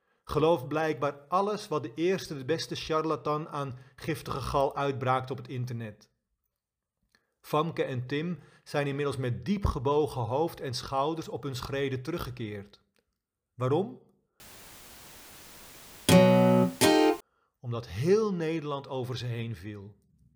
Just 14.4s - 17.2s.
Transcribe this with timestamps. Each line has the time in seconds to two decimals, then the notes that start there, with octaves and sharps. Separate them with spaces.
16.09 B2 F#3
16.81 D#4 F4 G4 A4